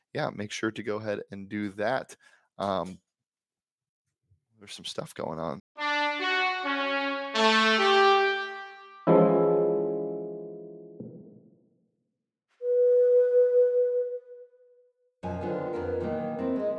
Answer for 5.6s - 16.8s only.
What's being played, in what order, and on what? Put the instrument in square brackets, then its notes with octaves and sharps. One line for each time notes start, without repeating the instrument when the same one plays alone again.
[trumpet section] D4
F#4
C#4
A3
G4
[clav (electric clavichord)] E3 F3 G#3 C#4 E4
[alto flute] B4
[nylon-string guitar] F#2 B2 F3 G#5
D3 D#3 B3 F4 C5
F2 B2 B3 F4 A#4
A#2 D#3 E3 F#3 A3 A#3
C4 E4 A#4
G#3 D#5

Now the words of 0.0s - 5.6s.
yeah, make sure to go ahead and do that. Um, there's some stuff going on.